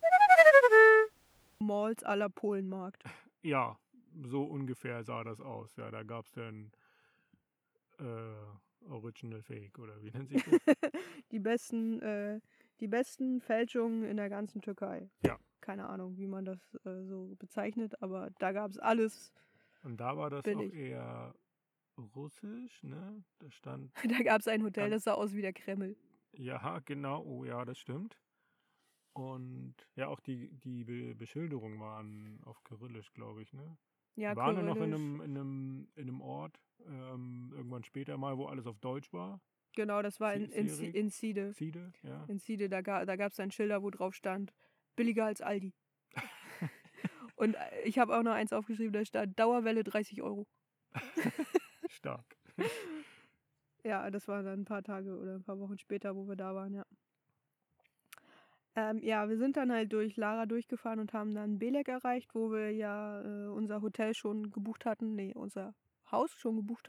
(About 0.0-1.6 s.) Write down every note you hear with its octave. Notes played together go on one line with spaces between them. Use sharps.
E5
F#5
G#5
F#5
E5
D#5
C#5
B4
A4